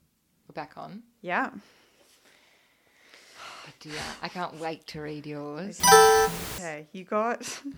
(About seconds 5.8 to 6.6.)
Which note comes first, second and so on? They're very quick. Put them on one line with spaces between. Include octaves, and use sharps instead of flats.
B5 G5 A4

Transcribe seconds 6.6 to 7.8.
Okay, you got